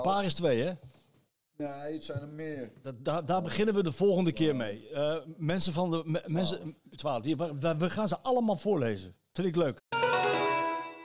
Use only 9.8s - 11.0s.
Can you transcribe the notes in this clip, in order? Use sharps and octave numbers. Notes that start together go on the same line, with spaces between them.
A#4
B4
F#4
G#4
E4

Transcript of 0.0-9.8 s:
Een paar is twee, hè? Nee, het zijn er meer. Dat, daar, daar beginnen we de volgende keer mee. Eh, mensen van de... me- mensen, 12. Die, we, we gaan ze allemaal voorlezen. Vind ik leuk.